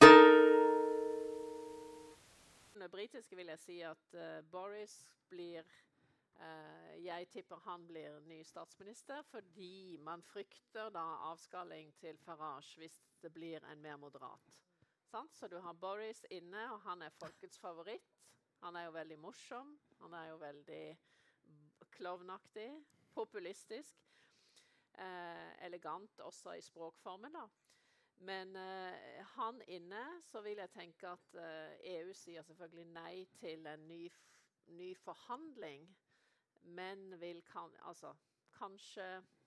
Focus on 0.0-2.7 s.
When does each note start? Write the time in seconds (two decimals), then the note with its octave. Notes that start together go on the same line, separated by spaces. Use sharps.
0.01 D#4 A4 A#4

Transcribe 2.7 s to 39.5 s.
noe britiske, vil jeg si at eh, Boris blir Uh, jeg tipper han blir ny statsminister fordi man frykter da avskalling til Farage hvis det blir en mer moderat. Sant? Så du har Boris inne, og han er folkets favoritt. Han er jo veldig morsom. Han er jo veldig klovnaktig, populistisk. Eh, elegant også i språkformen, da. Men eh, han inne, så vil jeg tenke at EU sier selvfølgelig nei til en ny, ny forhandling men vil kan, altså, kanskje